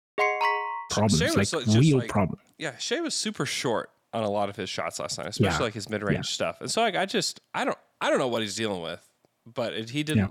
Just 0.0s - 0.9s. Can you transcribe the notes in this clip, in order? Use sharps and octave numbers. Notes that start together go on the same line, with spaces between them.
G#4 D#5 F#5 C6 C7 C#7
A#5 C6 C#6 B6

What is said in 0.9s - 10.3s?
are problems, Shai like real like- problems. Yeah, Shai was super short on a lot of his shots last night, especially Yeah. like his mid-range Yeah. stuff. And so like I just I don't I don't know what he's dealing with, but it, he didn't